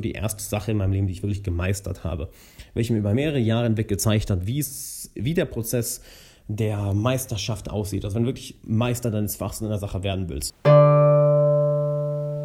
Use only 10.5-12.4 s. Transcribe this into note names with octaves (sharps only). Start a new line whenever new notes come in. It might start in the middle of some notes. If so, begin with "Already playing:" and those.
D3 D5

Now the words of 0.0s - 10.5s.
die erste Sache in meinem Leben, die ich wirklich gemeistert habe. Welche mir über mehrere Jahre hinweg gezeigt hat, wie der Prozess der Meisterschaft aussieht. Also wenn du wirklich Meister deines Fachs in einer Sache werden willst.